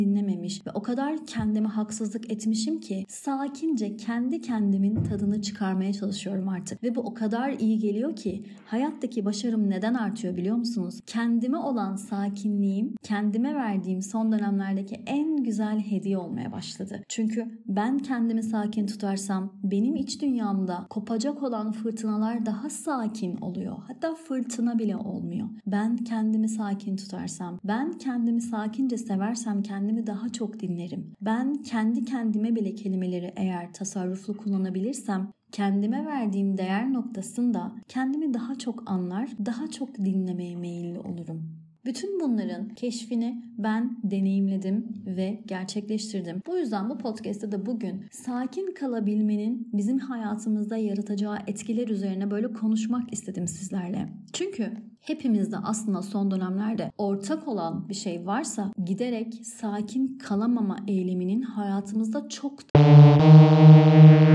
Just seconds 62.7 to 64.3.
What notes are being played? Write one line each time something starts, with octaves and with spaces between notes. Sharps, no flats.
D3
D#3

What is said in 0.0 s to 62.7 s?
dinlememiş ve o kadar kendime haksızlık etmişim ki sakince kendi kendimin tadını çıkarmaya çalışıyorum artık. Ve bu o kadar iyi geliyor ki hayattaki başarım neden artıyor biliyor musunuz? Kendime olan sakinliğim, kendime verdiğim son dönemlerdeki en güzel hediye olmaya başladı. Çünkü ben kendimi sakin tutarsam benim iç dünyamda kopacak olan fırtınalar daha sakin oluyor. Hatta fırtına bile olmuyor. Ben kendimi sakin tutarsam, ben kendimi sakince seversem kendimi daha çok dinlerim. Ben kendi kendime bile kelimeleri eğer tasarruflu kullanabilirsem kendime verdiğim değer noktasında kendimi daha çok anlar, daha çok dinlemeye meyilli olurum. Bütün bunların keşfini ben deneyimledim ve gerçekleştirdim. Bu yüzden bu podcast'te de bugün sakin kalabilmenin bizim hayatımızda yaratacağı etkiler üzerine böyle konuşmak istedim sizlerle. Çünkü hepimizde aslında son dönemlerde ortak olan bir şey varsa giderek sakin kalamama eyleminin hayatımızda çok